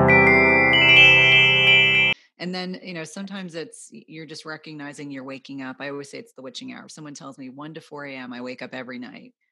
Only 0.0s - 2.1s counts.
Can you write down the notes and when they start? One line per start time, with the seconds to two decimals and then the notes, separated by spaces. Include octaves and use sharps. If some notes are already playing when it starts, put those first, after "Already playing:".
Already playing: E2 C3 G3
0.08 B6 D7
0.27 C7
0.73 F#7
0.81 E7
0.89 D7 F#7
0.97 E7 G7
1.32 E7 G7
1.67 D7 F#7
1.95 D7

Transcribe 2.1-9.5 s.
and then you know sometimes it's you're just recognizing you're waking up i always say it's the witching hour if someone tells me 1 to 4 a.m i wake up every night